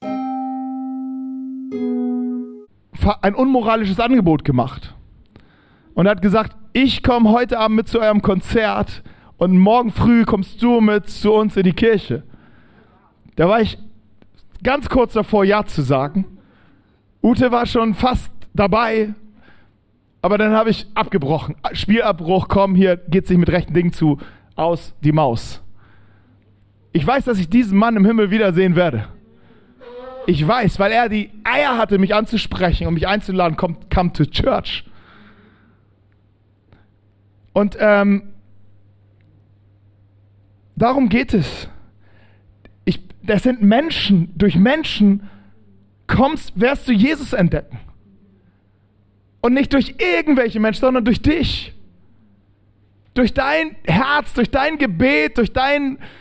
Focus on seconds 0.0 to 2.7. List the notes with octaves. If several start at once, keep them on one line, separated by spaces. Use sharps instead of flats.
C4 D#5 G5
B3 G#4